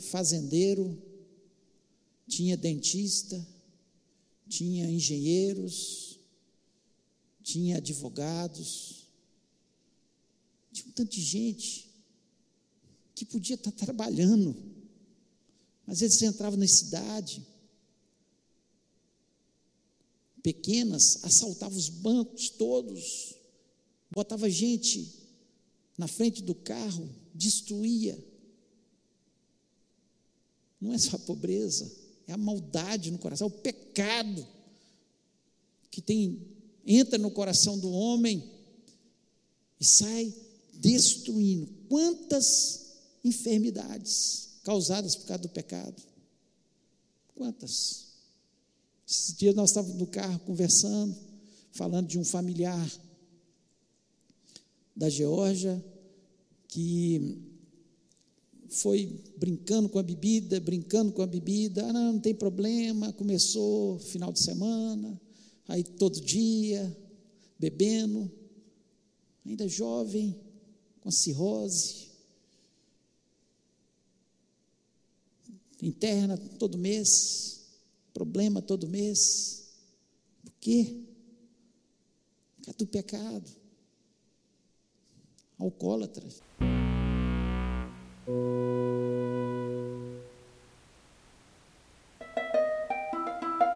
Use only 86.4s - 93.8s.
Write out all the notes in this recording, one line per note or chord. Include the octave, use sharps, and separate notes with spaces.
B1 B2 F#3
B2 B4
E5
E5
D#5
G5
E4
F5
E4
F5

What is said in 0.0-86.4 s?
fazendeiro, tinha dentista, tinha engenheiros, tinha advogados, tinha um tanto de gente que podia estar trabalhando, mas eles entravam na cidade, pequenas, assaltavam os bancos todos, botava gente na frente do carro, destruía. Não é só a pobreza, é a maldade no coração, é o pecado que tem entra no coração do homem e sai destruindo. Quantas enfermidades causadas por causa do pecado? Quantas? Esses dias nós estávamos no carro conversando, falando de um familiar da Geórgia que foi brincando com a bebida, brincando com a bebida, ah, não, não tem problema, começou final de semana, aí todo dia, bebendo, ainda jovem, com cirrose, interna todo mês, problema todo mês, por quê? Por causa do pecado alcoólatra,